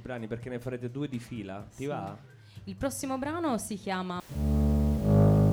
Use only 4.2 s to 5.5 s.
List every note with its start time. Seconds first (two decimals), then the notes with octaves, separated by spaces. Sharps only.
4.33 D2
5.02 G#1